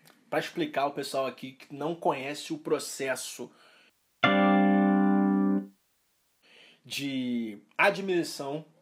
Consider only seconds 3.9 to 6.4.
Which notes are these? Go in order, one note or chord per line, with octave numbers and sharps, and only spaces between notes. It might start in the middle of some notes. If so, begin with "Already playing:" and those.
G3 C4 D4 D5 F5